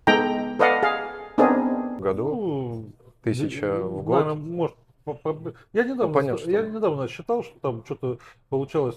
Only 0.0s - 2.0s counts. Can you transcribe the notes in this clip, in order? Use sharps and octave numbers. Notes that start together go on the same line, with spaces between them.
G#3 B3 D#4 A4 G5 A#5
A4 B4 D5 D#5 F5 F#5
G#4 F5
B3 C4 D4 D#4 G#4 A#4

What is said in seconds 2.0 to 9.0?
году, ну, тысяча в год. Наверное, может, я недавно, ну, понятно, что... я недавно считал, что там что-то получалось